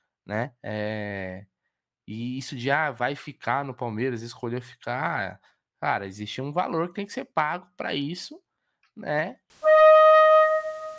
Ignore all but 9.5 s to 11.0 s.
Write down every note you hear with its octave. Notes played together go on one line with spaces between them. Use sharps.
D#5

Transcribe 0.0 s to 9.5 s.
né? É, e isso de ah, vai ficar no Palmeiras, escolheu ficar. Cara, existe um valor que tem que ser pago para isso, né?